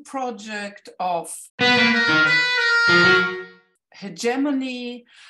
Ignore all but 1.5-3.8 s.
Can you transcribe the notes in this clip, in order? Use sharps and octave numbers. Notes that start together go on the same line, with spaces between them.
B3 B4
A#3
A#4
D#3
B4
A#4
F3
F#3